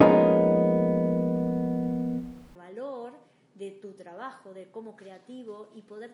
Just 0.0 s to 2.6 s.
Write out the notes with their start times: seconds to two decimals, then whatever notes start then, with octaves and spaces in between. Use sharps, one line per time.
0.01 F3 G#3 A#3 B3 C#4 D#4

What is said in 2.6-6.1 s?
valor de tu trabajo, de como creativo y poder